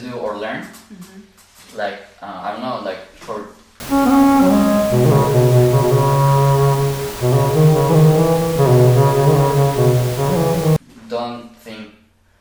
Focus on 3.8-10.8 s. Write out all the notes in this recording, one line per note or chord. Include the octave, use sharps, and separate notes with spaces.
C#4
B3
C#4
F#3
G#3
B2
D#3
C#3
B2
B2
C#3
B2
C#3
B2
C#3
D#3
C#3
E3
D#3
E3
C#3
B2
C#3
C#3
D#3
C#3
C#3
B2
C#3
F#3
E3
D#3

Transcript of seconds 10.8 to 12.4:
don't think.